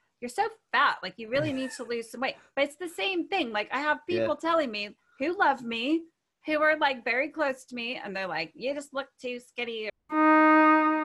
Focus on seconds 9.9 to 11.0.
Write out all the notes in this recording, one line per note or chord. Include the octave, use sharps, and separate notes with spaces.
D#4